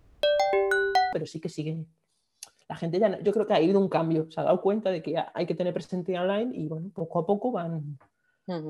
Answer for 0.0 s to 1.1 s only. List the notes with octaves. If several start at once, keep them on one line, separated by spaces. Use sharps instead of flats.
D5
G5
G4
F#6
F#5